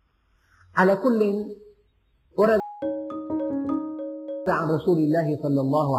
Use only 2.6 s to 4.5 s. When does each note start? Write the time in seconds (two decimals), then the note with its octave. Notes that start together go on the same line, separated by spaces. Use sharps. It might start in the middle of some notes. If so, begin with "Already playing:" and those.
Already playing: G#5
2.82 D#4 C#5
3.10 D#4 D#6
3.30 D#4
3.40 C#5
3.50 C#4
3.64 C#4
3.69 D#4 D#6
3.99 C#5
4.28 C#5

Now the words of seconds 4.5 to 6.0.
عن رسول الله صلى الله